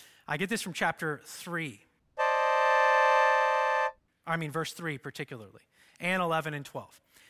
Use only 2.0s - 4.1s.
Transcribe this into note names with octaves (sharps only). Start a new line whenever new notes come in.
C5 D5 D#5 A5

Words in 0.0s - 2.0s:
I get this from chapter 3,